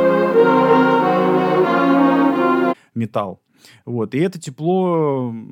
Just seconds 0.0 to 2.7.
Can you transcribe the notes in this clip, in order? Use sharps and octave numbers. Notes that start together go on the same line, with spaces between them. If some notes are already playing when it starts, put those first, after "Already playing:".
Already playing: F3 G#3 C#4 C5
D#3 F#3 C4 A#4
A#4
D#3 F#3 C4 F#4
F#4
F3 A#3 C#4 F4
D#4
D#3 F#3 C4 F4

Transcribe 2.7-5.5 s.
металл. Вот. И это тепло